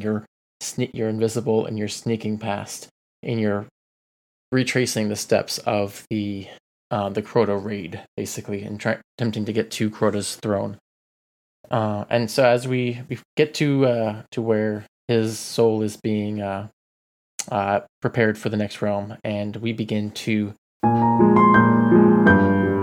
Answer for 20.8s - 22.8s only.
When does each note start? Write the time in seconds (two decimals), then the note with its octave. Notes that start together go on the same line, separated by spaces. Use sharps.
20.83 A#2 G#5
21.02 A#5
21.19 F3 G#3
21.36 C6
21.54 A#2 G6
21.91 F3 G#3
22.26 G2 G6
22.63 G3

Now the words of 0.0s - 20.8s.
You're sne- you're invisible and you're sneaking past, and you're retracing the steps of the uh, the Crota raid, basically, and try- attempting to get to Crota's throne. Uh, and so as we, get to uh, to where his soul is being uh, uh, prepared for the next realm, and we begin to